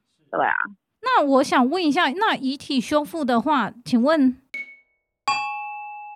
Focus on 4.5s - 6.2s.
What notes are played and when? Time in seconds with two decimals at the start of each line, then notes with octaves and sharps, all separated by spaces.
4.54 C#7
5.28 G#5 C#6 E7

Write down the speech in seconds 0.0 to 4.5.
对啊。那我想问一下，那遗体修复的话，请问